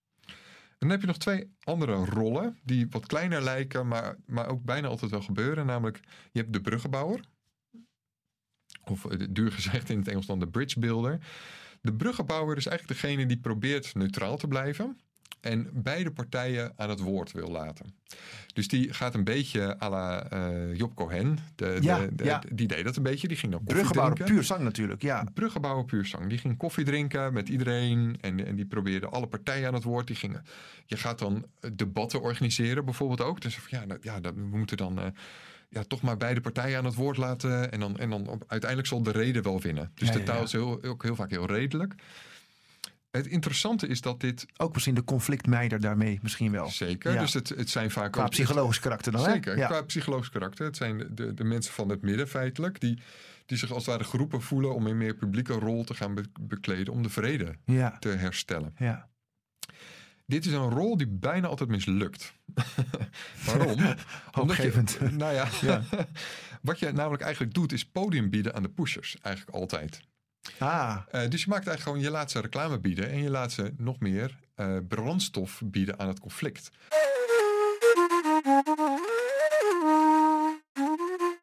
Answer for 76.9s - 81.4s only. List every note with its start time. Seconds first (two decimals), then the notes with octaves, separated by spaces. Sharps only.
76.92 D#5
77.04 C#5
77.16 B4
77.28 A#4
77.40 G#4
77.82 A#4
77.96 F4
78.10 F4
78.24 D#4
78.45 C#4
78.66 D#4
78.77 D#4
78.87 C#4
78.98 F4
79.04 G#4
79.08 A#4
79.19 B4
79.29 C#5
79.40 D#5
79.51 D#5
79.61 G#4
79.71 F4
79.81 D#4
80.76 C#4
80.87 D#4
80.98 F4
81.08 F#4
81.19 F4